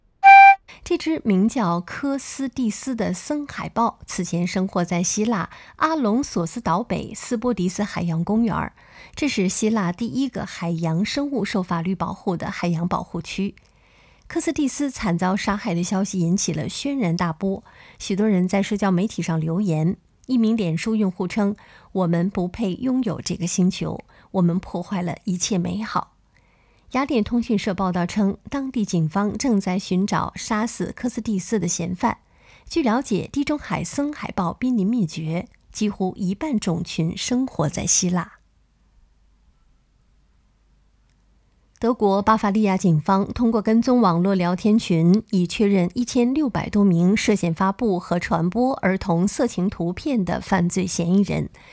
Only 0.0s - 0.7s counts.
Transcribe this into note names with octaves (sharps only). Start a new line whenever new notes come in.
G5